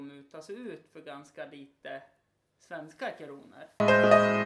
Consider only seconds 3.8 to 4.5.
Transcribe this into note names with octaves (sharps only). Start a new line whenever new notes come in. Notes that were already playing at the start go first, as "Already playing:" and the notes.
Already playing: A2 G#3 D#5 E5
C5
G#3
D#5